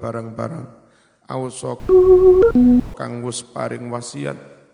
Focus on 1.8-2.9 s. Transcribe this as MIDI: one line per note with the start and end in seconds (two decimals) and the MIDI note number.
1.89 2.42 66
2.42 2.50 70
2.55 2.79 59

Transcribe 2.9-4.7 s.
kang wis paring wasiat.